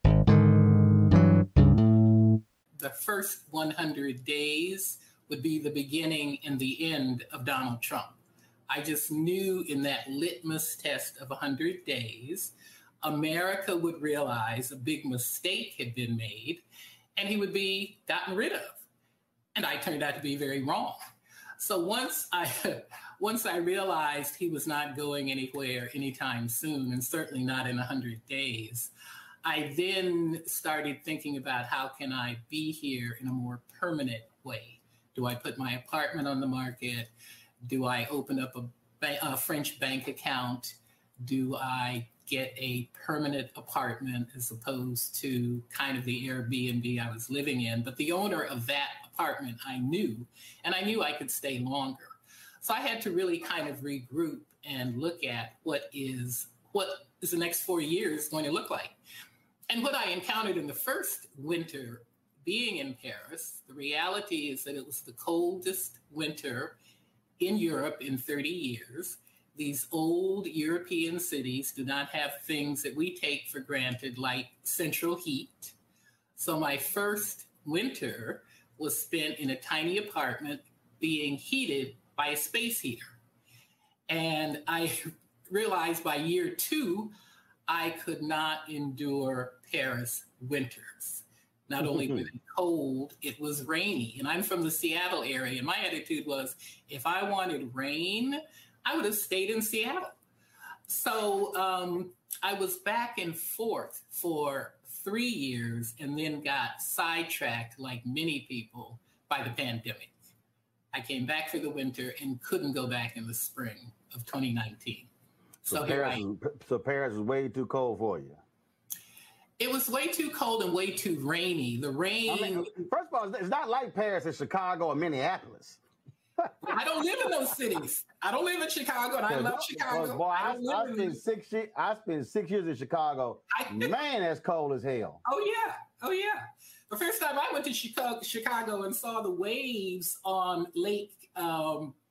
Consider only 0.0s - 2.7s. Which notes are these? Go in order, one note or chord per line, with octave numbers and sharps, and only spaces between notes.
G#1
G#2 D3 D#3
G2 E3 F#3
C#2 G2 C#3
A2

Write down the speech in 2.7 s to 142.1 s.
the first 100 days would be the beginning and the end of Donald Trump. I just knew in that litmus test of 100 days, America would realize a big mistake had been made and he would be gotten rid of. And I turned out to be very wrong. So once I once I realized he was not going anywhere anytime soon, and certainly not in 100 days, I then started thinking about how can I be here in a more permanent way? Do I put my apartment on the market? Do I open up a, a French bank account? Do I get a permanent apartment as opposed to kind of the Airbnb I was living in? But the owner of that apartment I knew, and I knew I could stay longer. So I had to really kind of regroup and look at what is what is the next four years going to look like. And what I encountered in the first winter being in Paris, the reality is that it was the coldest winter in Europe in 30 years. These old European cities do not have things that we take for granted, like central heat. So, my first winter was spent in a tiny apartment being heated by a space heater. And I realized by year two, I could not endure Paris winters. Not only was it cold, it was rainy. And I'm from the Seattle area. And my attitude was if I wanted rain, I would have stayed in Seattle. So um, I was back and forth for three years and then got sidetracked, like many people, by the pandemic. I came back for the winter and couldn't go back in the spring of 2019. So, so Paris, I, so Paris is way too cold for you. It was way too cold and way too rainy. The rain. I mean, first of all, it's not like Paris in Chicago or Minneapolis. I don't live in those cities. I don't live in Chicago, and I love Chicago. Boy, I, I, I spent six years. I spent six years in Chicago. I, Man, that's cold as hell. Oh yeah, oh yeah. The first time I went to Chicago, Chicago and saw the waves on Lake um,